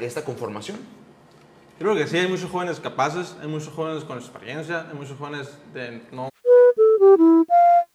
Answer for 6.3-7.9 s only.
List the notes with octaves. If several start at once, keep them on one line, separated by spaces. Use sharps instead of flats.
B4
A4
G4
E4
F5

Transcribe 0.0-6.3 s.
esta conformación? Creo que sí, hay muchos jóvenes capaces, hay muchos jóvenes con experiencia, hay muchos jóvenes no